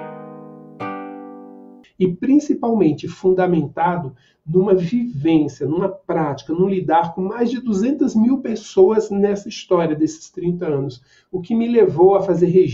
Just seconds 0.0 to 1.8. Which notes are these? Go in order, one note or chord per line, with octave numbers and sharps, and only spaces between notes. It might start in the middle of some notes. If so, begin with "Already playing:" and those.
Already playing: D#3 G#3 B3 D#4
G3 B3 D4 G4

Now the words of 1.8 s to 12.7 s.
e principalmente fundamentado numa vivência, numa prática, num lidar com mais de 200 mil pessoas nessa história desses 30 anos, o que me levou a fazer